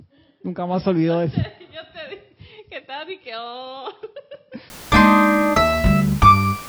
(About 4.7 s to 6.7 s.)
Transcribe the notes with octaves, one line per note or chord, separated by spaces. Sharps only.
G#3 A#3 D4 D#4 C6
D#2 E5
D2 G3
G2 D6